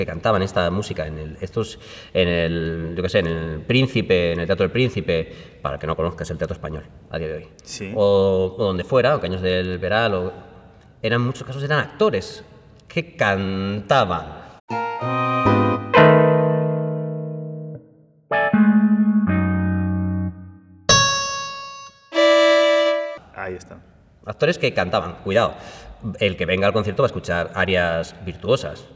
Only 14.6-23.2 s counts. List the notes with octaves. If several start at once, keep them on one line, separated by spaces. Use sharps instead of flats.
A#4 F5 G#5 A5
B2 C4 D#5
G#2 G#3 B3 D4 F4 G4 B4
D#3 A3 A4 B4 C5
A4 D5 E5 G#5
G#3 A3
F#2 D#4
C#5
E4 D5